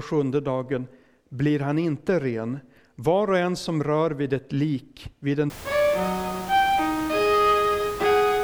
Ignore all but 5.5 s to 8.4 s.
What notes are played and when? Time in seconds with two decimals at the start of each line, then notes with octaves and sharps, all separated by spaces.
5.66 C#5 D5
5.95 F#3 D#5
6.47 G5
6.77 D#4
7.10 G#4 D#5
7.99 G#4 F#5